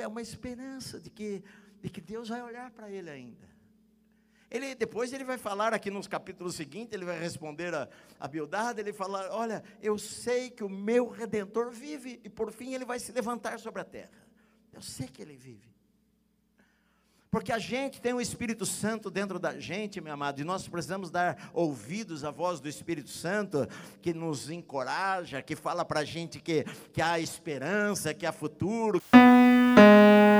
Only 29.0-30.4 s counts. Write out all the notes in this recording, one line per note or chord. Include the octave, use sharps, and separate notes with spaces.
B3
G#3